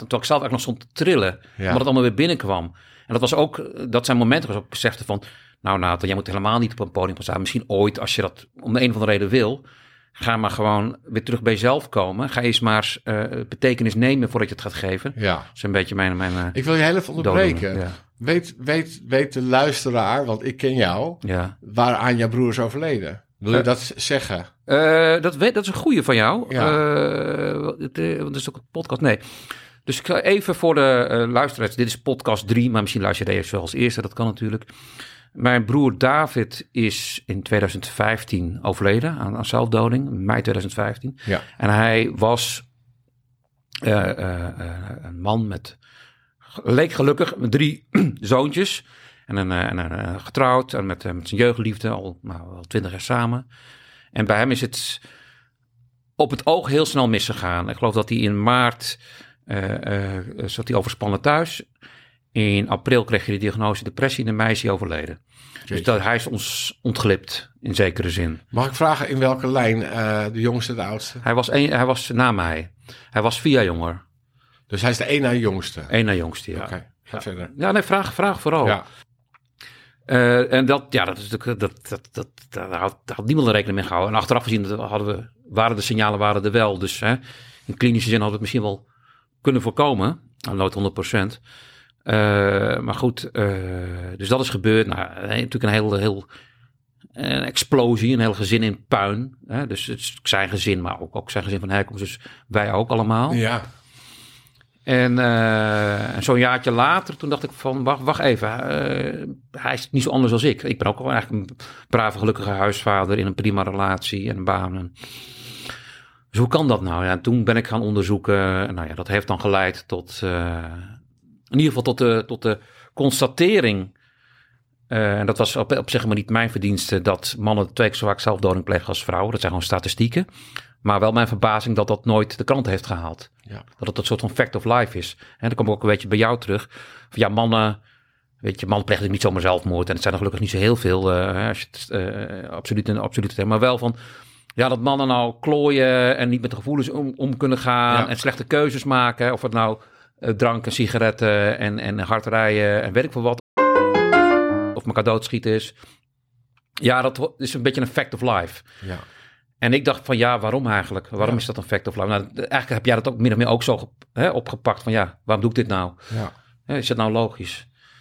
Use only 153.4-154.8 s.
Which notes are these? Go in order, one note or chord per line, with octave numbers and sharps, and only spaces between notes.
D4 C5 C6
G#2 B4 B5
F3 G#4 G#5
D4 F4 F5
D4 D5
G#2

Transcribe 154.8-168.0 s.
Of elkaar doodschieten is. Ja, dat is een beetje een fact of life. Ja. En ik dacht van ja, waarom eigenlijk? Waarom Ja. is dat een fact of life? Nou, eigenlijk heb jij dat ook min of meer ook zo hè, opgepakt van ja, waarom doe ik dit nou? Ja. Is dat nou logisch?